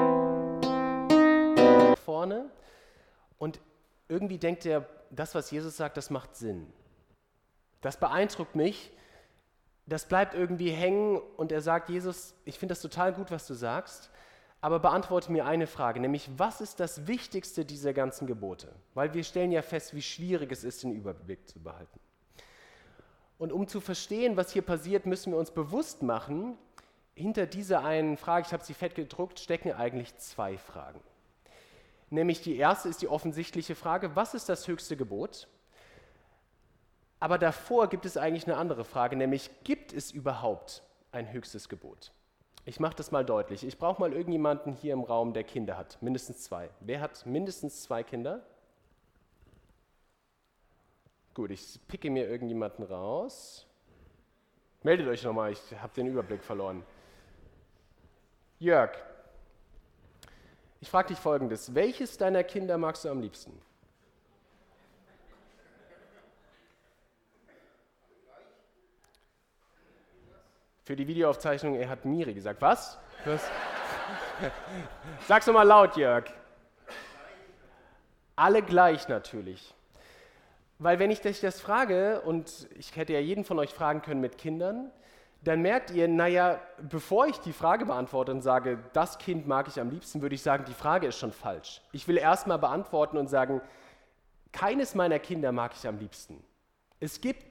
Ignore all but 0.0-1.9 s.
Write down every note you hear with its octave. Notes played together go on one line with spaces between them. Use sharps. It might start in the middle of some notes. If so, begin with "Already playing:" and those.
Already playing: E3 B3 C4
C4
D#4
B2 G3 B3 C4
C4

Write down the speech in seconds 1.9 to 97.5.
vorne und irgendwie denkt er, das, was Jesus sagt, das macht Sinn. Das beeindruckt mich, das bleibt irgendwie hängen und er sagt, Jesus, ich finde das total gut, was du sagst, aber beantworte mir eine Frage, nämlich was ist das Wichtigste dieser ganzen Gebote? Weil wir stellen ja fest, wie schwierig es ist, den Überblick zu behalten. Und um zu verstehen, was hier passiert, müssen wir uns bewusst machen, hinter dieser einen Frage, ich habe sie fett gedruckt, stecken eigentlich zwei Fragen. Nämlich die erste ist die offensichtliche Frage, was ist das höchste Gebot? Aber davor gibt es eigentlich eine andere Frage, nämlich gibt es überhaupt ein höchstes Gebot? Ich mache das mal deutlich. Ich brauche mal irgendjemanden hier im Raum, der Kinder hat. Mindestens zwei. Wer hat mindestens zwei Kinder? Gut, ich picke mir irgendjemanden raus. Meldet euch nochmal, ich habe den Überblick verloren. Jörg, ich frage dich folgendes: Welches deiner Kinder magst du am liebsten? Für die Videoaufzeichnung, er hat Miri gesagt. Was? Was? Sag's nochmal laut, Jörg. Alle gleich natürlich. Weil wenn ich dich das frage, und ich hätte ja jeden von euch fragen können mit Kindern, dann merkt ihr, naja, bevor ich die Frage beantworte und sage, das Kind mag ich am liebsten, würde ich sagen, die Frage ist schon falsch. Ich will erstmal beantworten und sagen, keines meiner Kinder mag ich am liebsten. Es gibt